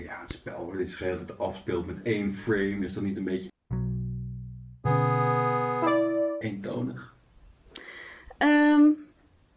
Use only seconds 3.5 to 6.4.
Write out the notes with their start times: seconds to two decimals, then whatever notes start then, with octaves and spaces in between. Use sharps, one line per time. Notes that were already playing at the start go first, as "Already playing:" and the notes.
3.71 B1 F#3
4.85 B2 D3 B3 C#4 G#4
5.82 E4 D5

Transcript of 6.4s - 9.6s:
eentonig? ehm,